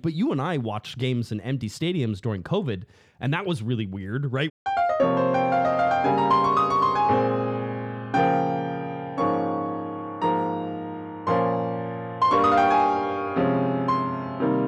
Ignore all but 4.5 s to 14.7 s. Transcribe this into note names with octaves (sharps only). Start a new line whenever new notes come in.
G5
F5
D#5
C3 F3 A#3 C#5
C5
G5
F5
D#5
F5
G5
C#3 G3 A#3 G#5
A#5
C6
C#6
D#6
C#6
C6
G#5
A#2 G#3 C4
C#3 F3 A#3 G5
G#2 F3 A#3 C#4 C#6
G#2 F3 A#3 A#5
A#2 F3 A#3 C#4 C6
C6
G2 G3 A#3 C#6
D#6
F5
G5
G#5
C3 F3 G#3 C#4
C6
C3 D#3 G3 A#3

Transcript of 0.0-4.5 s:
But you and I watched games in empty stadiums during COVID, and that was really weird, right?